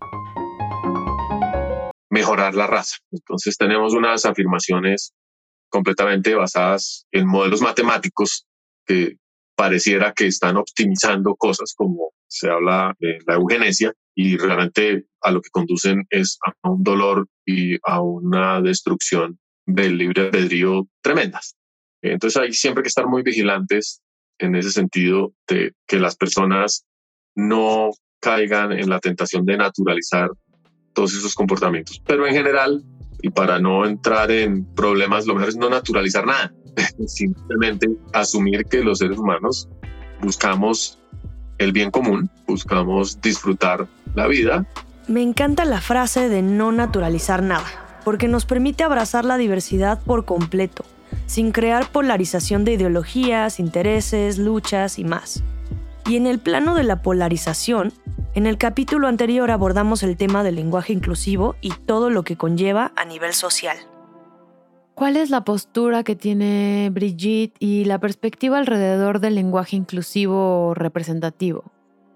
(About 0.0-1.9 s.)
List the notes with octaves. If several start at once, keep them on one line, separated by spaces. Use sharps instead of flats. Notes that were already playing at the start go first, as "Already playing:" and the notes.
C#6
G#2 C6
F#3 C#4 F4 A#5
G#2 G#5
C6
F#3 C#4 F4 C6
C#6
C#2 C6
A#5
C#3 G#3 G#5
F#5
C#2 C#5
C5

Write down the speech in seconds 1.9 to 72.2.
mejorar la raza. Entonces tenemos unas afirmaciones completamente basadas en modelos matemáticos que pareciera que están optimizando cosas como se habla de la eugenesia y realmente a lo que conducen es a un dolor y a una destrucción del libre albedrío tremendas. Entonces hay siempre que estar muy vigilantes en ese sentido de que las personas no caigan en la tentación de naturalizar todos esos comportamientos. Pero en general, y para no entrar en problemas, lo mejor es no naturalizar nada, simplemente asumir que los seres humanos buscamos el bien común, buscamos disfrutar la vida. Me encanta la frase de no naturalizar nada, porque nos permite abrazar la diversidad por completo, sin crear polarización de ideologías, intereses, luchas y más. Y en el plano de la polarización, en el capítulo anterior abordamos el tema del lenguaje inclusivo y todo lo que conlleva a nivel social. ¿Cuál es la postura que tiene Brigitte y la perspectiva alrededor del lenguaje inclusivo representativo?